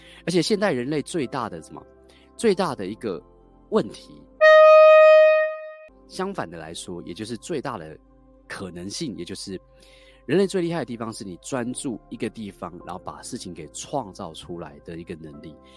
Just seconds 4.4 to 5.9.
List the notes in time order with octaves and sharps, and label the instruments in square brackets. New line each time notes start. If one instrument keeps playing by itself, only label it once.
[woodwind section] D#5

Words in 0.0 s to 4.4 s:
而且现代人类最大的什么？最大的一个问题，